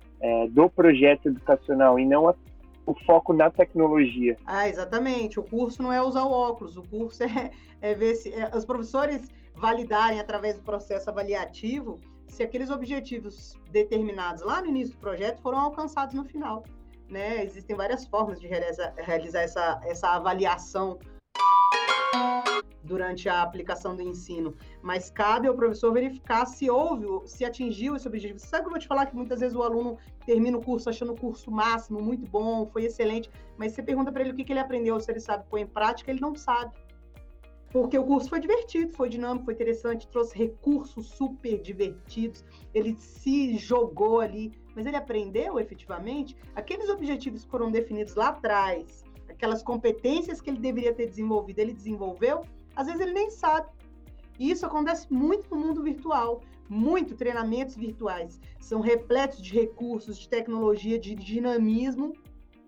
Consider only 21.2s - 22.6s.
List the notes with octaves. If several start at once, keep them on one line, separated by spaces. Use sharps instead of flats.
B5 D6
A#4 G#5
C5 C#6 F6
B3
G#4 C#6 F6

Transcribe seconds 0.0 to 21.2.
é, do projeto educacional e não a o foco na tecnologia. Ah, exatamente. O curso não é usar o óculos, o curso é, é ver se é, os professores validarem através do processo avaliativo se aqueles objetivos determinados lá no início do projeto foram alcançados no final. Né? Existem várias formas de realizar, essa, essa avaliação